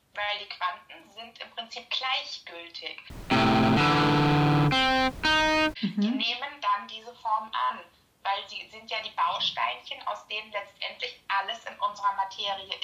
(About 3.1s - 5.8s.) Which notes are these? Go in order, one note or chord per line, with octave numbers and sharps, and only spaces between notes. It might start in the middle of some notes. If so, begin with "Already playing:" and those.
A2 C3
D3 E3
C4
D#4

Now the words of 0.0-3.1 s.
weil die Quanten sind im Prinzip gleichgültig.